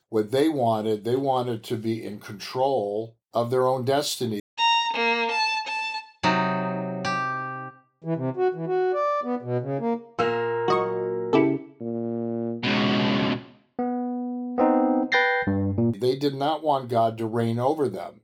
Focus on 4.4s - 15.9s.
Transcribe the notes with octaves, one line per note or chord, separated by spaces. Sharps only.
A#5
A#3
A5
A5
C3 F#3 D#4
G4
E3
C3
F#4
E3
F#4
D5
B3
B2
C#3
A#3
A#2 A#3 E6
F#3 F#4 D#5 C#6
C#3 E4 G4 A4 C#7
A#2
C#2 B2 G#3
B3
B3 C4 D#4
B4 G5 G6 A6 A#6 C7
G2
A#2